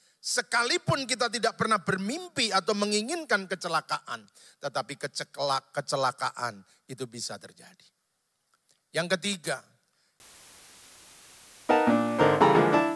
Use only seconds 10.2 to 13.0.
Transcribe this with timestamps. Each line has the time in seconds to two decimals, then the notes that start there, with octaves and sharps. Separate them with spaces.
11.69 D#4 A#4 B4 F#5 A5
11.87 A#2 D4
12.19 G#1 D3 D#4 A#4 C5
12.41 C#3 E3 G3 A4 A#5 B5
12.55 D3 E3 F3 G#3 A#3
12.72 D4 E4 D5 A5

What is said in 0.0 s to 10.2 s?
Sekalipun kita tidak pernah bermimpi atau menginginkan kecelakaan, tetapi kecelakaan itu bisa terjadi. Yang ketiga,